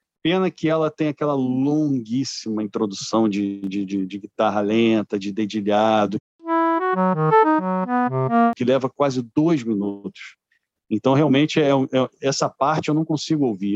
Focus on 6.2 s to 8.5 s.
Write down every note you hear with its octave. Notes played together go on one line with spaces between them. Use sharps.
E4
F#4
F#3
D#3
A4
D#4
F#3
B3
C3
A#3